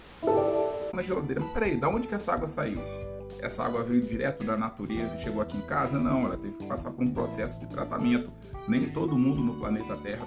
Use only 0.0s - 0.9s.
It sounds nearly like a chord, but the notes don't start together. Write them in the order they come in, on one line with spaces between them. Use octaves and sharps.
E4 A4 G4 D5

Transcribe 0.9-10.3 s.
na geladeira. Mas peraí, da onde que essa água saiu? Essa água veio direto da natureza e chegou aqui em casa? Não, ela teve que passar por um processo de tratamento. Nem todo mundo no planeta Terra